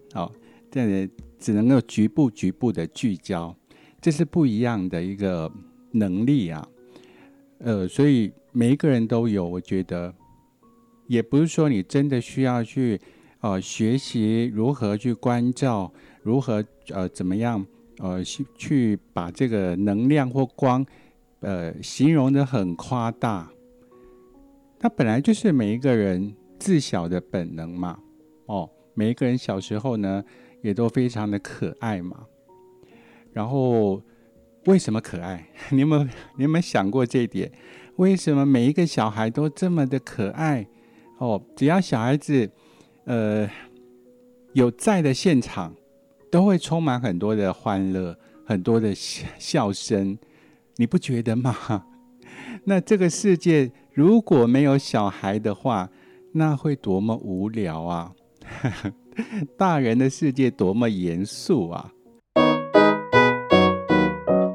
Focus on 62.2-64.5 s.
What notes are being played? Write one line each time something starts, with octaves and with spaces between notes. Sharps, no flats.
D#3 B3 D#4 C#5
D#3 G#3 D#4 G#4 B4
B2 B3 G#4 B4
F#2 F#3 D#4 F#4 B4 C#5
D#2 D#3 F#3 B4
F#3 C#4 B4 D#5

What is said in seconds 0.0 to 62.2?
哦，这样的只能够局部局部的聚焦，这是不一样的一个能力啊。呃，所以每一个人都有，我觉得也不是说你真的需要去呃学习如何去关照，如何呃怎么样呃去去把这个能量或光呃形容的很夸大，它本来就是每一个人自小的本能嘛。哦，每一个人小时候呢也都非常的可爱嘛，然后。为什么可爱？你有没有你有没有想过这一点？为什么每一个小孩都这么的可爱？哦，只要小孩子呃有在的现场，都会充满很多的欢乐，很多的笑笑声，你不觉得吗？那这个世界如果没有小孩的话，那会多么无聊啊！大人的世界多么严肃啊！